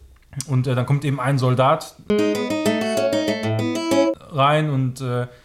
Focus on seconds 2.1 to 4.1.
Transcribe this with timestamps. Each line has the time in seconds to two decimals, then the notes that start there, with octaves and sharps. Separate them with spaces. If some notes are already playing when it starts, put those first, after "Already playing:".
Already playing: G#3
2.19 D#4
2.35 B3
2.50 D#4
2.66 A3
2.81 F#4
2.97 C#4
3.13 D#4
3.28 A3
3.43 A2
3.59 B3
3.75 E4
3.91 C#4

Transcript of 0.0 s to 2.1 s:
und äh, dann kommt eben ein Soldat